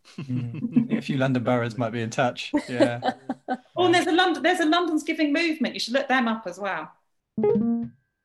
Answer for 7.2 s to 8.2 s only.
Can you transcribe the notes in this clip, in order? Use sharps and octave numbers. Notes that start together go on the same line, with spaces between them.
A3
G#4
A#4
G#3
A#3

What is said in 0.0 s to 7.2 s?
mm. A few London boroughs might be in touch. Yeah. oh, and there's a London there's a London's Giving movement. You should look them up as well.